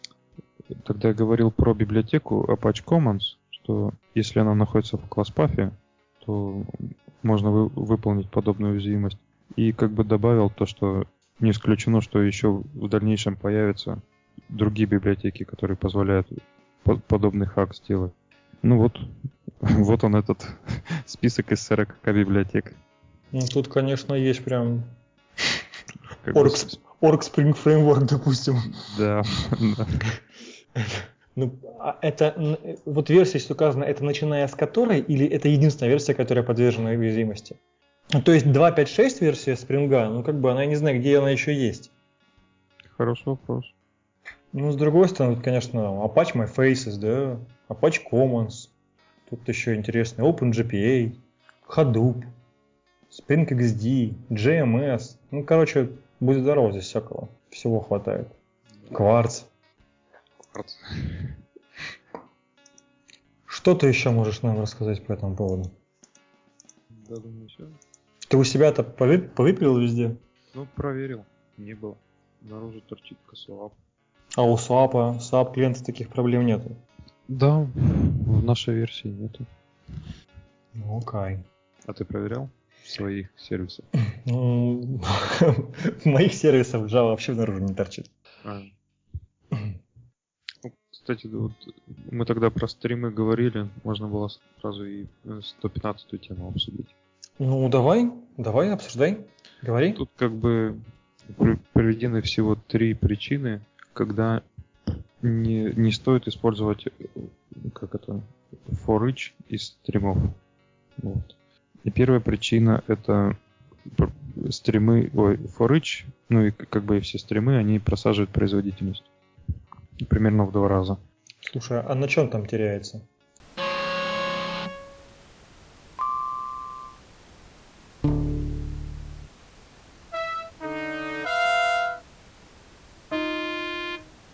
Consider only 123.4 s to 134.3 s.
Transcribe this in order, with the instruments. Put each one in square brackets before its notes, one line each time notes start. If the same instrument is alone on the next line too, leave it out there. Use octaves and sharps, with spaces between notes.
[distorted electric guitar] F3 G#3 [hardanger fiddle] C#5
[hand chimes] C6 D6
[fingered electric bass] D1 D3
[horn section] E5
D3 D#4
B4 E5 F5
[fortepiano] D#4 [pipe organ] F4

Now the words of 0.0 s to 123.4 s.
тогда я говорил про библиотеку Apache Commons, что если она находится в класс-пафе, то можно вы, выполнить подобную уязвимость. И как бы добавил то, что не исключено, что еще в дальнейшем появятся другие библиотеки, которые позволяют подобный хак сделать. Ну вот, вот он этот список из 40 библиотек. Ну, тут, конечно, есть прям Org, Org Spring Framework, допустим. Да. Ну, а это вот версия, если указано, это начиная с которой, или это единственная версия, которая подвержена уязвимости? Ну, то есть 2.5.6 версия Spring, ну как бы она, я не знаю, где она еще есть. Хороший вопрос. Ну, с другой стороны, конечно, Apache My Faces, да, Apache Commons, тут еще интересно, OpenGPA, Hadoop, Spring XD, JMS, ну, короче, будет здорово здесь всякого, всего хватает. Кварц. Кварц. Что ты еще можешь нам рассказать по этому поводу? Да, думаю, все. Ты у себя-то повыпилил везде? Ну, проверил. Не было. Наружу торчит косоап. А у SWAP, SWAP клиента таких проблем нету? Да, в нашей версии нету. Ну, окей. А ты проверял своих сервисов? Ну, в моих сервисах Java вообще наружу не торчит. А. Ну, кстати, вот мы тогда про стримы говорили, можно было сразу и 115-ю тему обсудить. Ну, давай, давай, обсуждай, говори. Тут как бы приведены всего три причины, когда не, не стоит использовать как это for each из стримов. Вот. И первая причина это стримы, ой, for each, ну и как бы и все стримы, они просаживают производительность. Примерно в два раза. Слушай, а на чем там теряется?